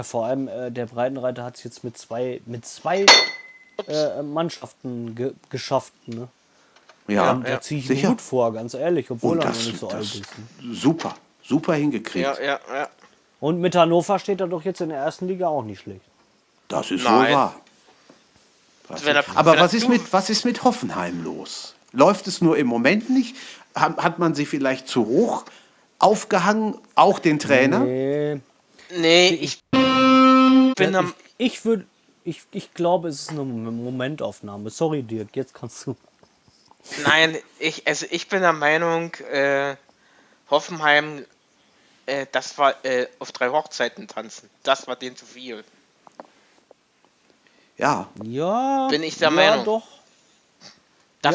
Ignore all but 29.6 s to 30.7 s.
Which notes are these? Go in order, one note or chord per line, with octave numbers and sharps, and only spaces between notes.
C4 C5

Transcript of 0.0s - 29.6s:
vor allem äh, der Breitenreiter hat es jetzt mit zwei, mit zwei äh, Mannschaften ge geschafft. Ne? Ja, Und da ziehe ich sicher. Hut vor, ganz ehrlich, obwohl er noch nicht so alt ist. Ne? super, super hingekriegt. Ja, ja, ja. Und mit Hannover steht er doch jetzt in der ersten Liga auch nicht schlecht. Das ist Nein. wohl wahr. Er- Aber er- was ist, mit, was ist mit Hoffenheim los? Läuft es nur im Moment nicht? hat, hat man sie vielleicht zu hoch aufgehangen, auch den Trainer? Nee, Nee, ich